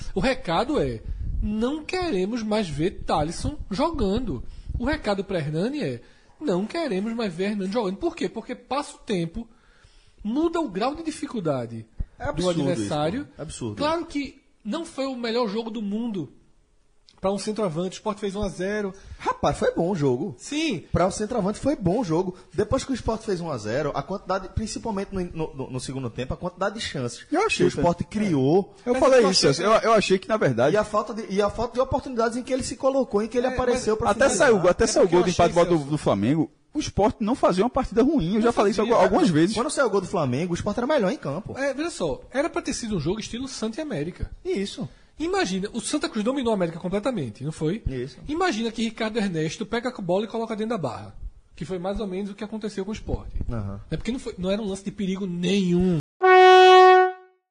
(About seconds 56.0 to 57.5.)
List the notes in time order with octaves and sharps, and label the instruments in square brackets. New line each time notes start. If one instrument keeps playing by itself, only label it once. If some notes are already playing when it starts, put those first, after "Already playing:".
[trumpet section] F#4